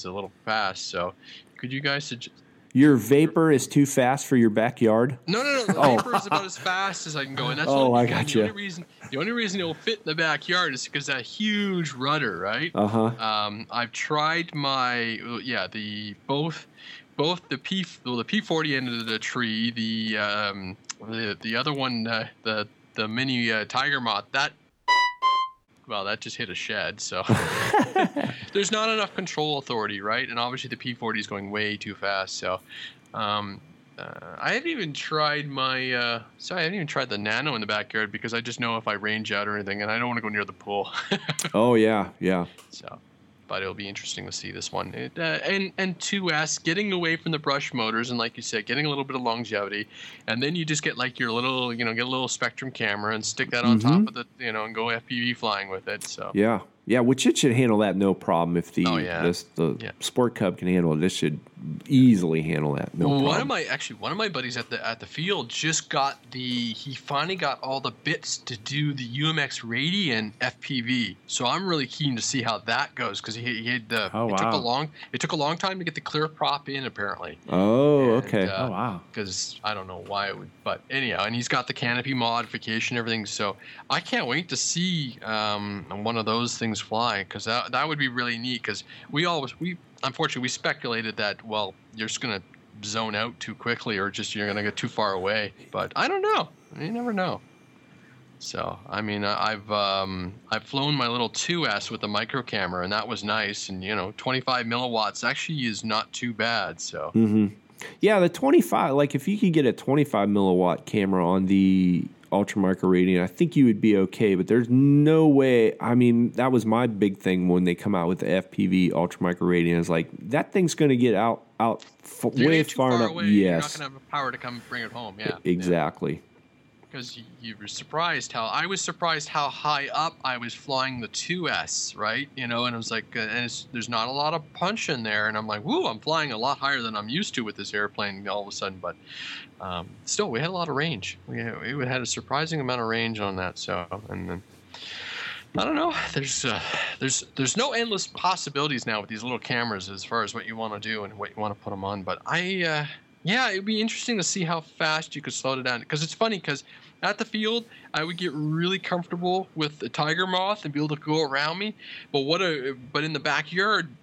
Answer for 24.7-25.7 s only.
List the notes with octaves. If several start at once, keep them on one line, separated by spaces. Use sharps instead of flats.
B5
C6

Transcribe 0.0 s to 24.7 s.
a little fast. So, could you guys suggest? Your vapor is too fast for your backyard. No, no, no. The Oh. vapor is about as fast as I can go, and that's Oh, I because gotcha. The only reason the only reason it'll fit in the backyard is because that huge rudder, right? Uh huh. Um, I've tried my yeah the both both the P well the P forty end of the tree the um, the the other one uh, the the mini uh, Tiger Moth that